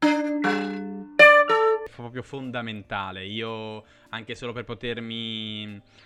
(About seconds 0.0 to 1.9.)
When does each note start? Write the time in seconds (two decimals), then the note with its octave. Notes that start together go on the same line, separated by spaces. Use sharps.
0.02 D4
0.44 G3
1.19 D5
1.49 A4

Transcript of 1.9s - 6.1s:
proprio fondamentale. Io, anche solo per potermi